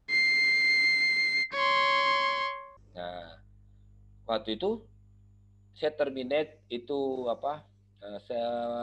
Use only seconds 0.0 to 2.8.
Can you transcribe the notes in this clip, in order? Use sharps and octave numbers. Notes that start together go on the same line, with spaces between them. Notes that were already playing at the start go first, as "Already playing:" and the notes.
C7
C#5 C6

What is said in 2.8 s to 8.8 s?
Nah, waktu itu saya terminate itu apa? eh, saya